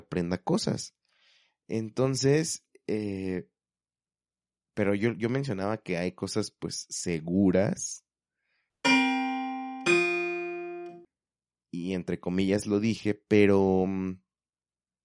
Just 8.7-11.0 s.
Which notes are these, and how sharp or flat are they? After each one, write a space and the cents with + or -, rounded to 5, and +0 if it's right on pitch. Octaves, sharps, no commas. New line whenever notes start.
C4 +0 A#4 +35
F3 +0 D#6 -5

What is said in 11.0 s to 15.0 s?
y entre comillas lo dije, pero mm,